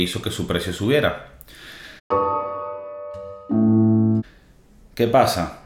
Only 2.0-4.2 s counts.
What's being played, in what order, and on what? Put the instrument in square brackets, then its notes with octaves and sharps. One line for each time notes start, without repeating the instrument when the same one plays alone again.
[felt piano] B4 D5 A5 C#6 D#6
A2 C#4